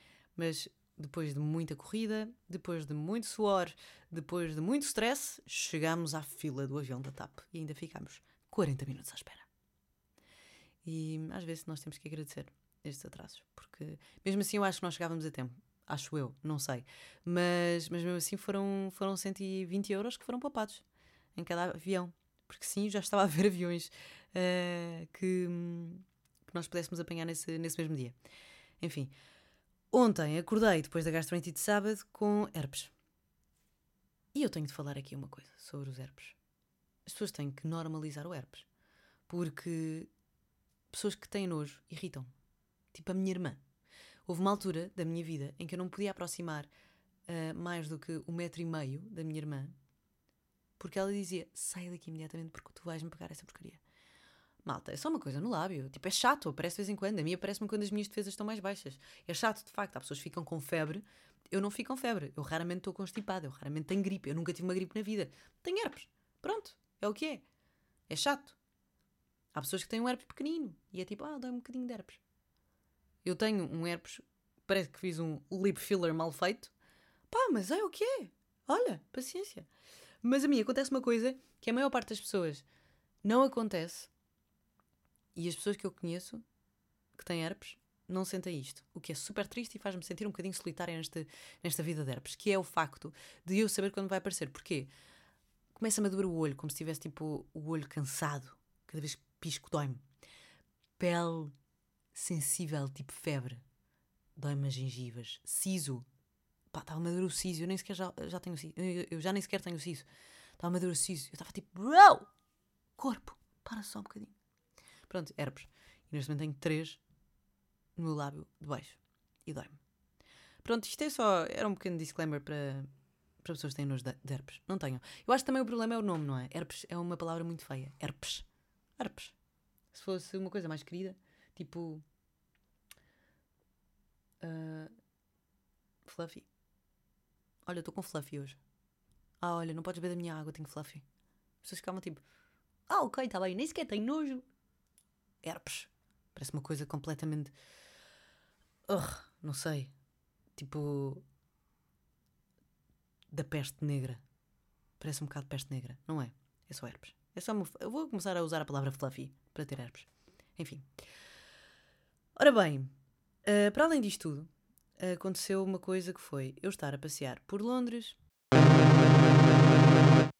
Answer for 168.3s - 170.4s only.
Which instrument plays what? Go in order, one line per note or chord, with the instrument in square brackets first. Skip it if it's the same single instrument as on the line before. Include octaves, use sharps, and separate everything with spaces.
[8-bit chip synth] C3 D#3